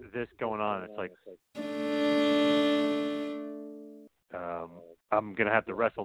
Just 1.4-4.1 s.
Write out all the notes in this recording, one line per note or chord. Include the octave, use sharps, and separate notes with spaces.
A3 D4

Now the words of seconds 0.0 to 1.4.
this going on? It's like,